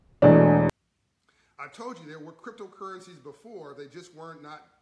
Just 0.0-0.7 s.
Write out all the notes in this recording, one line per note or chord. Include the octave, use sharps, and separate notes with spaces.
E1 E2 B2 A3 D4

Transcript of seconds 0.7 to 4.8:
I told you there were cryptocurrencies before, they just weren't not